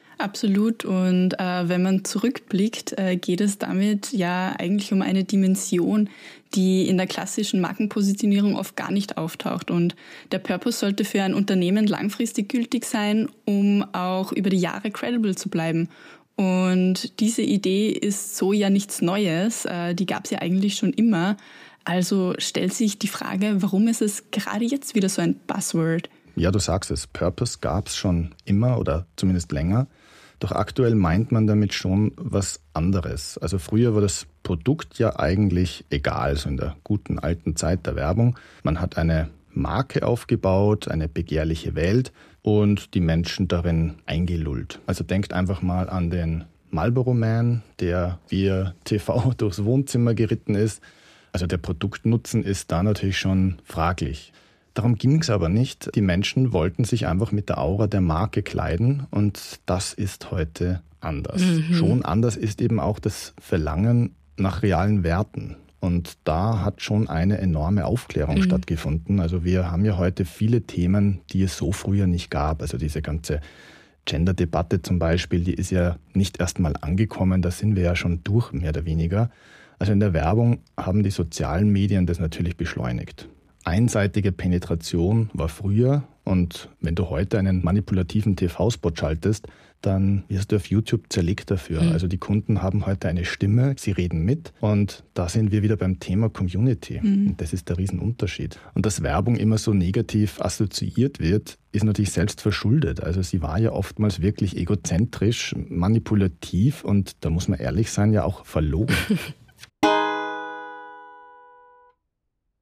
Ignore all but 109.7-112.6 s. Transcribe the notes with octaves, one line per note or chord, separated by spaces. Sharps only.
D#4 G#4 B4 C6